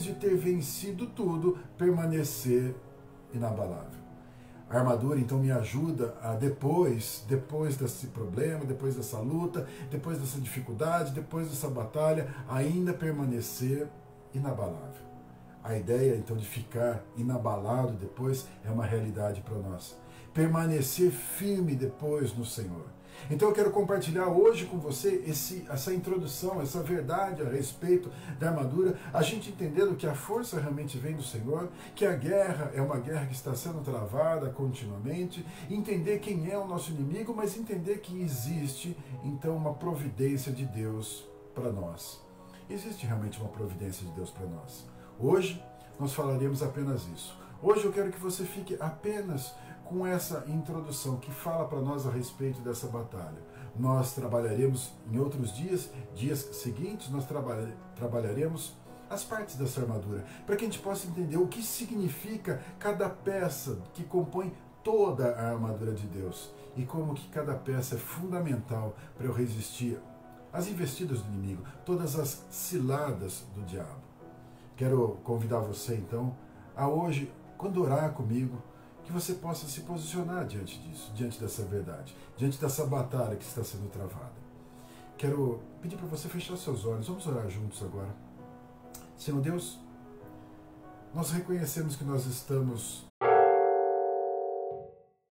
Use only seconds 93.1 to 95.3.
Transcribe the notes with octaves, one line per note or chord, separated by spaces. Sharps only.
G4 A4 A#4 C#5 F5 F#5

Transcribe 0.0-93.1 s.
de ter vencido tudo, permanecer inabalável. A armadura então me ajuda a depois, depois desse problema, depois dessa luta, depois dessa dificuldade, depois dessa batalha, ainda permanecer inabalável. A ideia então de ficar inabalado depois é uma realidade para nós. Permanecer firme depois no Senhor. Então eu quero compartilhar hoje com você esse, essa introdução, essa verdade a respeito da armadura, a gente entendendo que a força realmente vem do Senhor, que a guerra é uma guerra que está sendo travada continuamente, entender quem é o nosso inimigo, mas entender que existe então uma providência de Deus para nós. Existe realmente uma providência de Deus para nós. Hoje nós falaremos apenas isso. Hoje eu quero que você fique apenas com essa introdução que fala para nós a respeito dessa batalha. Nós trabalharemos em outros dias, dias seguintes, nós trabalha, trabalharemos as partes dessa armadura, para que a gente possa entender o que significa cada peça que compõe toda a armadura de Deus e como que cada peça é fundamental para eu resistir às investidas do inimigo, todas as ciladas do diabo. Quero convidar você então a hoje, quando orar comigo, que você possa se posicionar diante disso, diante dessa verdade, diante dessa batalha que está sendo travada. Quero pedir para você fechar seus olhos, vamos orar juntos agora. Senhor Deus, nós reconhecemos que nós estamos